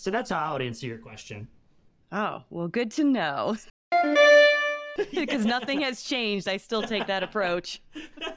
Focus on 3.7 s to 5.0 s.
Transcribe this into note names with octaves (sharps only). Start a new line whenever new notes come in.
F5
D4
D5